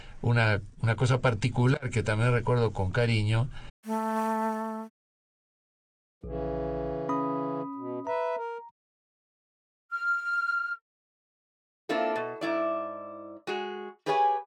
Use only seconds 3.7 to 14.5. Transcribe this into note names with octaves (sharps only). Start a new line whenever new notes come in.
A3
A#1 C#3 E3
C#4 B5 D#6
B2
B4 E5 A#5
A#4
F6
A#3 C4 D4 E4 F4 A4
B2
G#2 E4 D5
G#3 F#4 G#4
G4 G#4 B4 C#5 F5 G#5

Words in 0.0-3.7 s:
una, una cosa particular que también recuerdo con cariño